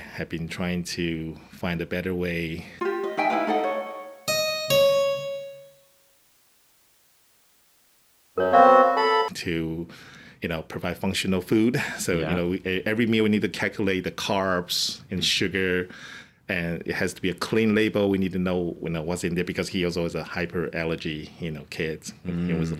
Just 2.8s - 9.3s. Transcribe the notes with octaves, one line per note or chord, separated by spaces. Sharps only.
F4 G4
D#5
D#4 E5 G5 G#5
D#4 E4 B4 F5
D#4 A4 D#5 F#5
C#5
D#5
C#5
F#2 A#4 C#5
B3 C4 F#4 D5 F5 B5
A4 A5 B5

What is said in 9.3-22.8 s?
to, you know, provide functional food. So Yeah. you know, we, every meal we need to calculate the carbs and sugar. And it has to be a clean label. We need to know, you know what's in there because he was always a hyper allergy, you know, kids when he was mm.